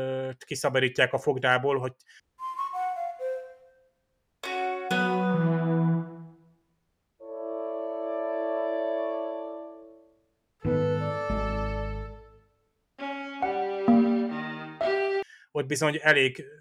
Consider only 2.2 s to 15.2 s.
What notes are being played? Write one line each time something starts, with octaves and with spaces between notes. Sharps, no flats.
C6
C#6
F#5
F5
C5
C#4 F#4
F#3 B3 B4
E3
E4 A4 C#5 D5
G#2 D#3 B3 A4 B4
D5
G#1 G#3
C#4
G3 F#5
A#3
D#3
G4 E5